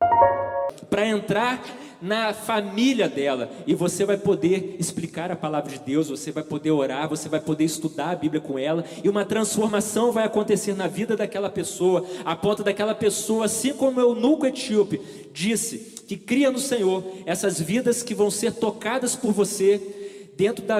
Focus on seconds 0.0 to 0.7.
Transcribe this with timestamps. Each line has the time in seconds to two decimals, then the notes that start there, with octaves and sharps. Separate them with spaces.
0.01 F5
0.11 A#5
0.21 C#5